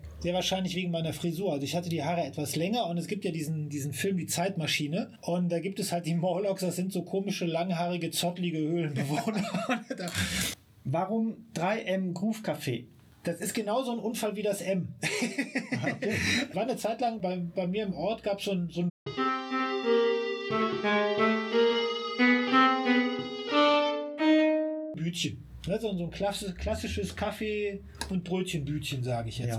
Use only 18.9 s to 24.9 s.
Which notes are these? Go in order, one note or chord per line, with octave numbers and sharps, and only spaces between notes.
G#4
C4 G4
C4
A#3
A3 G4
F#4
G4
G#3
A3 G4
A#3 G#4
B3
G4
C4 G#4
B3
G#4
A#4
D4 A4
D#4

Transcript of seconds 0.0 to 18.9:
sehr wahrscheinlich wegen meiner Frisur. Also, ich hatte die Haare etwas länger und es gibt ja diesen, diesen Film Die Zeitmaschine. Und da gibt es halt die Morlocks, das sind so komische, langhaarige, zottlige Höhlenbewohner. Warum 3M Groove Café? Das ist genauso ein Unfall wie das M. War eine Zeit lang bei, bei mir im Ort gab so es ein, so ein